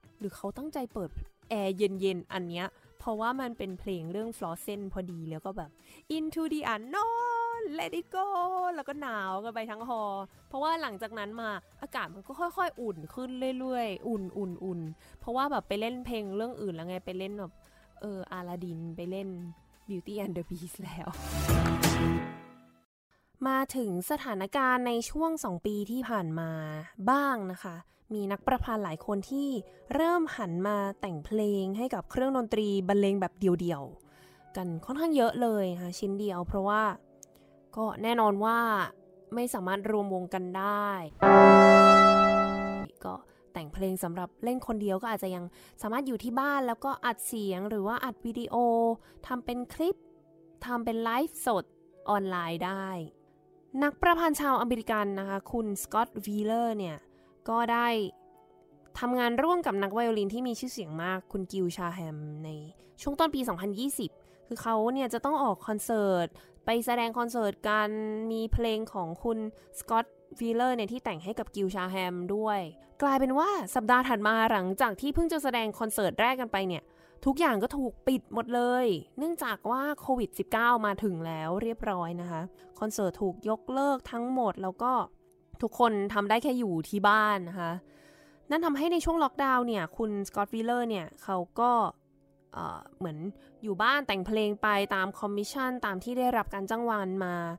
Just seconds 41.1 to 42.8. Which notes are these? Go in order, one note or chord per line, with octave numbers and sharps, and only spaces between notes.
G3 C#4 E5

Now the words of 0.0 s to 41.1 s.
หรือเขาตั้งใจเปิดแอร์เย็นๆอันเนี้ย เพราะว่ามันเป็นเพลงเรื่อง Frozen พอดีแล้วก็แบบ Into the unknown Let it go แล้วก็หนาวกันไปทั้งฮอเพราะว่าหลังจากนั้นมาอากาศมันก็ค่อยๆ อุ่นขึ้นเรื่อยๆ อุ่นอุ่นอุ่นเพราะว่าแบบไปเล่นเพลงเรื่องอื่นแล้วไงไปเล่นแบบเอออาลาดินไปเล่น Beauty and the Beast แล้ว มาถึงสถานการณ์ในช่วง 2 ปีที่ผ่านมา บ้างนะคะมีนักประพันธ์หลายคนที่เริ่มหันมาแต่งเพลงให้กับเครื่องดนตรีบรรเลงแบบเดี่ยวๆ กันค่อนข้างเยอะเลยค่ะชิ้นเดียว เพราะว่าก็แน่นอนว่าไม่สามารถรวมวงกันได้